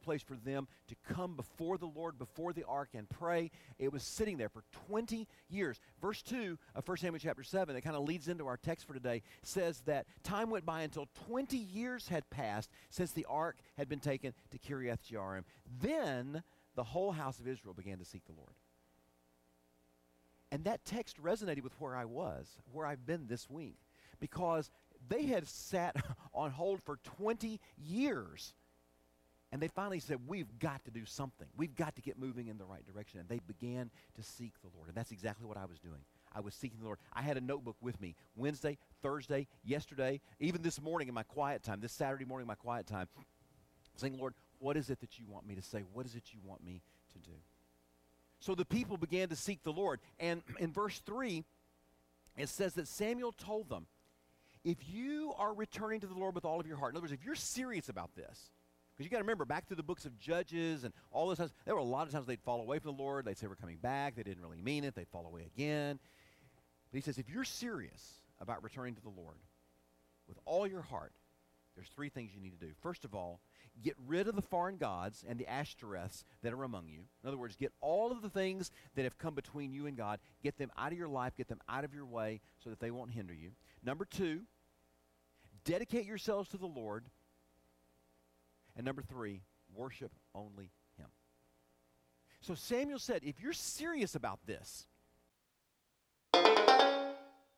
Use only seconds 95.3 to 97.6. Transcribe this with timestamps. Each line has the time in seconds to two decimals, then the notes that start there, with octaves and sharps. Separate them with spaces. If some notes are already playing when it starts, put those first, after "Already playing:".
96.34 F3
96.45 A3
96.57 G#3
96.68 C4
96.79 C#4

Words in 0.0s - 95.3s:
place for them to come before the Lord, before the Ark, and pray. It was sitting there for 20 years. Verse 2 of 1 Samuel chapter 7, that kind of leads into our text for today, says that time went by until 20 years had passed since the Ark had been taken to Kiriath Jearim. Then the whole house of Israel began to seek the Lord. And that text resonated with where I was, where I've been this week, because they had sat on hold for 20 years. And they finally said, We've got to do something. We've got to get moving in the right direction. And they began to seek the Lord. And that's exactly what I was doing. I was seeking the Lord. I had a notebook with me Wednesday, Thursday, yesterday, even this morning in my quiet time, this Saturday morning in my quiet time, saying, Lord, what is it that you want me to say? What is it you want me to do? So the people began to seek the Lord. And in verse 3, it says that Samuel told them, if you are returning to the Lord with all of your heart, in other words, if you're serious about this, because you got to remember, back through the books of Judges and all those times, there were a lot of times they'd fall away from the Lord. They'd say, We're coming back. They didn't really mean it. They'd fall away again. But he says, If you're serious about returning to the Lord with all your heart, there's three things you need to do. First of all, get rid of the foreign gods and the ashtoreths that are among you. In other words, get all of the things that have come between you and God, get them out of your life, get them out of your way so that they won't hinder you. Number two, dedicate yourselves to the Lord. And number three, worship only Him. So Samuel said, if you're serious about this,